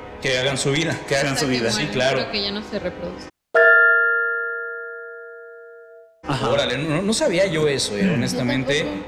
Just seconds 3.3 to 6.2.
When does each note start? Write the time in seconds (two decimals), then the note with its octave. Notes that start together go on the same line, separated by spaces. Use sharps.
3.55 A#4 E5 F6 G#6 A6